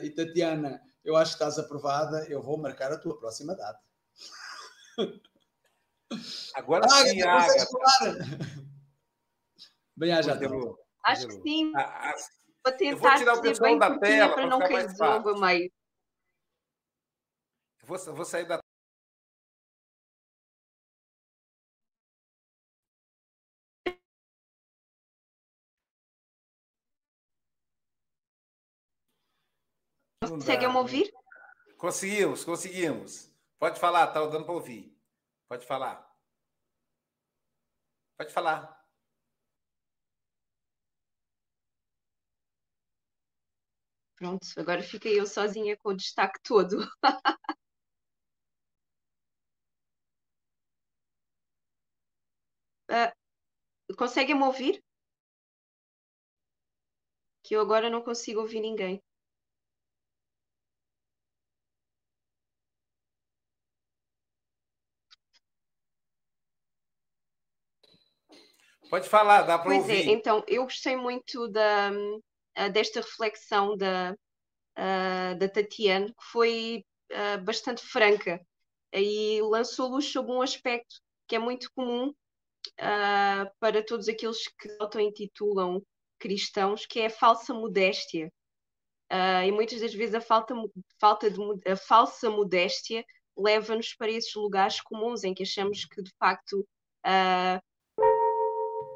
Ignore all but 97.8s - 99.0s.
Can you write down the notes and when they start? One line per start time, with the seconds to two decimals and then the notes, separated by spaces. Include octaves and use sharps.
97.98 A4 C5 A#5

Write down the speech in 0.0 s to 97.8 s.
E Tatiana, eu acho que estás aprovada. Eu vou marcar a tua próxima data. Agora ah, sim, Agatha. Bem, a Acho que sim. Ah, ah, vou tentar vou tirar o pessoal da tela para não cair jogo mais. Vou, vou sair da Conseguem me ouvir? Conseguimos, conseguimos. Pode falar, tá dando para ouvir. Pode falar. Pode falar. Pronto, agora fiquei eu sozinha com o destaque todo. uh, conseguem me ouvir? Que eu agora não consigo ouvir ninguém. Pode falar, dá para ouvir. Pois é, então, eu gostei muito da, ah, desta reflexão da, uh, da Tatiana, que foi uh, bastante franca e lançou luz sobre um aspecto que é muito comum uh, para todos aqueles que auto-intitulam cristãos, que é a falsa modéstia. e muitas das vezes a, falta, falta de, a falsa modéstia leva-nos para esses lugares comuns em que achamos que de facto uh,